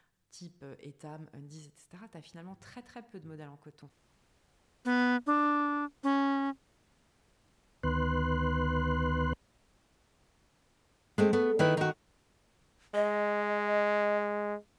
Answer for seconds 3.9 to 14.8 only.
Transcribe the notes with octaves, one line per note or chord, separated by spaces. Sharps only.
B3
D4
C#4
D2 D#3 B3 B4 C6 F#6
G#3 A3 C4
A3 B3
D#3 E4 B4
D#3 F#4
G#3 D#5